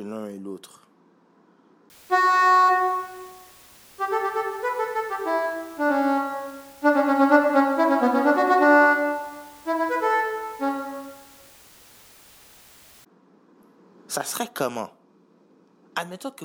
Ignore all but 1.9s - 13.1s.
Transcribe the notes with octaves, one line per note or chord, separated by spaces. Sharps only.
F#4
G4
A4
G4
A4
B4
A4
A4
G4
E4
D4
C#4
D4
C#4
C#4
C#4
D4
C#4
E4
C#4
B3
C#4
D4
F#4
F#4
D4
E4
E4
B4
A4
C#4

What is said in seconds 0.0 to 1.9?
l'un et l'autre